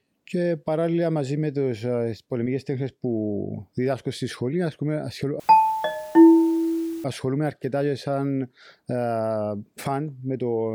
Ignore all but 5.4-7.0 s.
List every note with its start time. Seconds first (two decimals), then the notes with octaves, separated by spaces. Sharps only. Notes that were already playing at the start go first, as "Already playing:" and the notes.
5.49 A5
5.84 D#5
6.15 E4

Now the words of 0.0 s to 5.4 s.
και παράλληλα μαζί με τους, ε, τις πολεμικές τέχνες που διδάσκω στη σχολή ασχολούμαι, ασχολ-